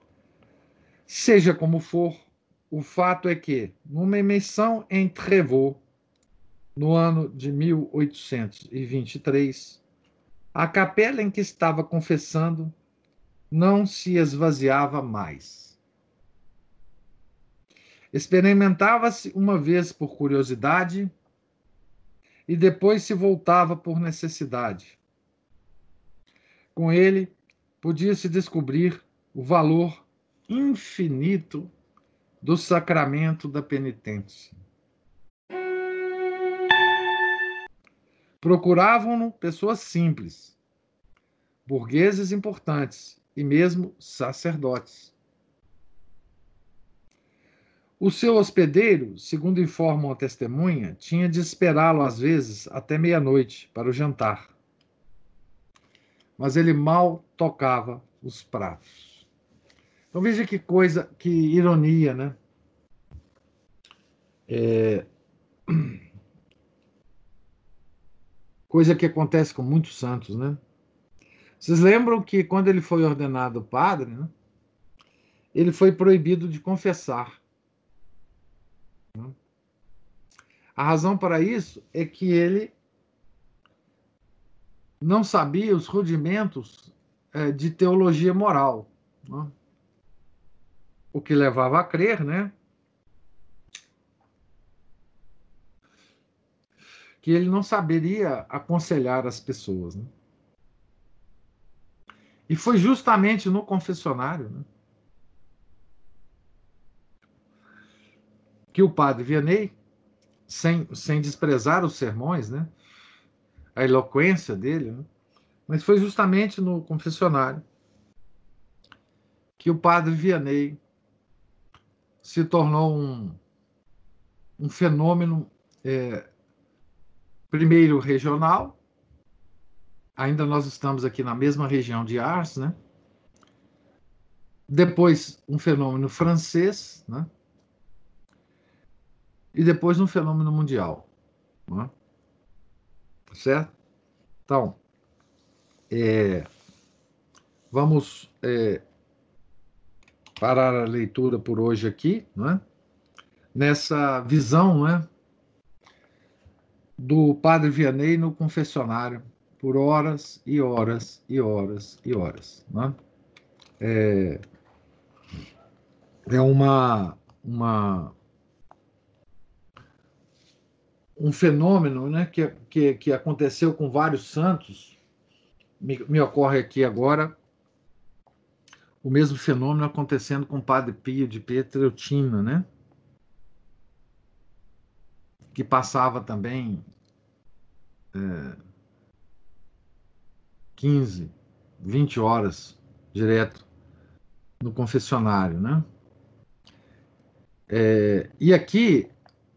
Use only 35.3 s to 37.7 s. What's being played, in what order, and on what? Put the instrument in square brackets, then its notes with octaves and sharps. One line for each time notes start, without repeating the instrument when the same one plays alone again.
[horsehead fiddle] F#4
[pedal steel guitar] A5